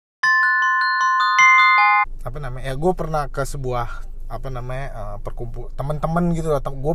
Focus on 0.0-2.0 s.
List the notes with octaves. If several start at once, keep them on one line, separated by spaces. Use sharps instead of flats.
C6 A6
F#6
C6
F#6
C6
D#6 F#6
C6 C7
D#6 F#6
G#5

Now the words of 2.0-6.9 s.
apa namanya ya gue pernah ke sebuah apa namanya uh, perkumpul teman-teman gitu atau gue